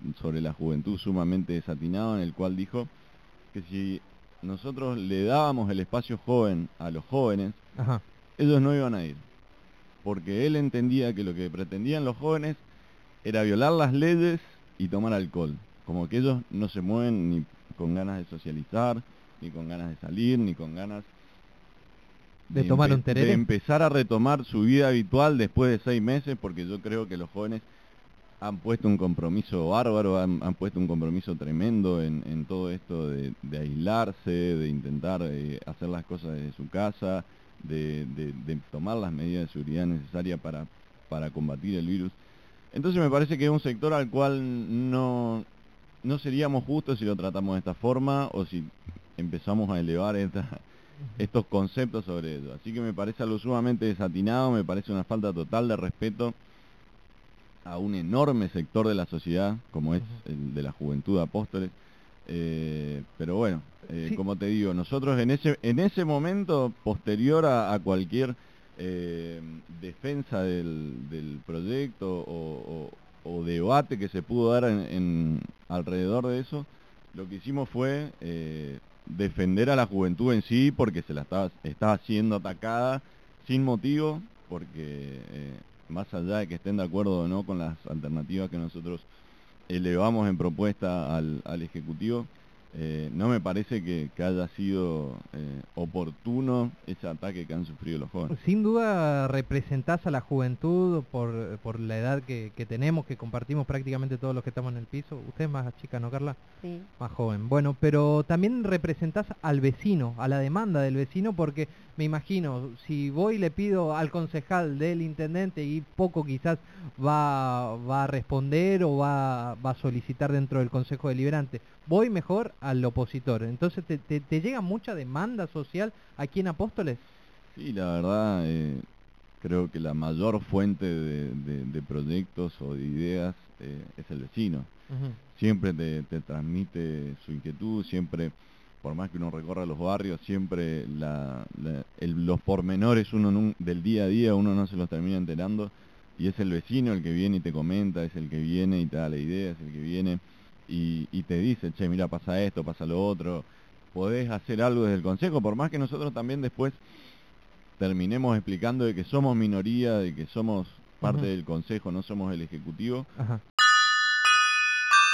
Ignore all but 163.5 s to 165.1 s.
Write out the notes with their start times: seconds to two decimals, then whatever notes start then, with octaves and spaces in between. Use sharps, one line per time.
163.59 D#6 F#6 A6
164.25 D#6 F#6 D#7
164.91 D6 G6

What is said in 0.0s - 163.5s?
sobre la juventud sumamente desatinado en el cual dijo que si nosotros le dábamos el espacio joven a los jóvenes, Ajá. ellos no iban a ir. Porque él entendía que lo que pretendían los jóvenes era violar las leyes y tomar alcohol. Como que ellos no se mueven ni con ganas de socializar, ni con ganas de salir, ni con ganas De tomar un de empezar a retomar su vida habitual después de seis meses, porque yo creo que los jóvenes han puesto un compromiso bárbaro, han, han puesto un compromiso tremendo en, en todo esto de, de aislarse, de intentar eh, hacer las cosas desde su casa, de, de- de tomar las medidas de seguridad necesarias para, para combatir el virus. Entonces me parece que es un sector al cual no, no seríamos justos si lo tratamos de esta forma o si empezamos a elevar esta, estos conceptos sobre ello. Así que me parece algo sumamente desatinado, me parece una falta total de respeto a un enorme sector de la sociedad, como es el de la juventud de apóstoles. Eh, pero bueno, eh, Sí. como te digo, nosotros en ese, en ese momento, posterior a, a cualquier eh, defensa del, del proyecto o, o- debate que se pudo dar en, alrededor de eso, lo que hicimos fue eh, defender a la juventud en sí porque se la estaba, estaba siendo atacada sin motivo, porque eh, más allá de que estén de acuerdo o no con las alternativas que nosotros elevamos en propuesta al, al Ejecutivo, eh, no me parece que, que haya sido eh, oportuno ese ataque que han sufrido los jóvenes. Sin duda representás a la juventud por, por la edad que, que tenemos, que compartimos prácticamente todos los que estamos en el piso. Usted es más chica, ¿no, Carla? Sí. Más joven. Bueno, pero también representás al vecino, a la demanda del vecino, porque me imagino, si voy y le pido al concejal del intendente y poco quizás va, va a responder o va, va a solicitar dentro del Consejo Deliberante, voy mejor al opositor. Entonces, ¿te, te, te llega mucha demanda social aquí en Apóstoles? Sí, la verdad, eh, creo que la mayor fuente de, proyectos o de ideas eh, es el vecino. Siempre te, transmite su inquietud, siempre, por más que uno recorra los barrios, siempre los pormenores uno del día a día uno no se los termina enterando y es el vecino el que viene y te comenta, es el que viene y te da la idea, es el que viene y, y te dice, che, mira, pasa esto, pasa lo otro, podés hacer algo desde el Consejo, por más que nosotros también después terminemos explicando de que somos minoría, de que somos parte del Consejo, no somos el Ejecutivo,